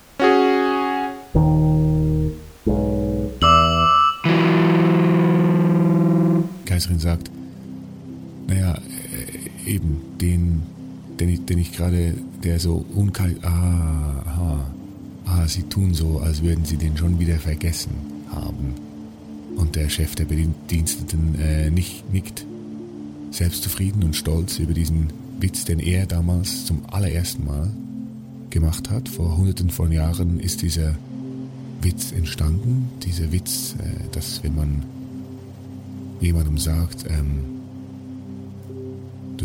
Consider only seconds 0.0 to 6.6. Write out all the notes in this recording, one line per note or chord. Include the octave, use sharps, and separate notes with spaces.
C#4 F#4 G#4
D#1 D#2 D#3
B1 G#2
E2 D6 E6 F#7
E3 F#3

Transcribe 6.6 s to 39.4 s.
Kaiserin sagt, naja, äh, eben den den ich, ich gerade, der so unkalt, ah, aha, ah, sie tun so, als würden sie den schon wieder vergessen haben. Und der Chef der Bediensteten äh, nicht, nickt, selbstzufrieden und stolz über diesen Witz, den er damals zum allerersten Mal gemacht hat. Vor hunderten von Jahren ist dieser Witz entstanden. Dieser Witz, äh, dass wenn man jemandem sagt, ähm, Du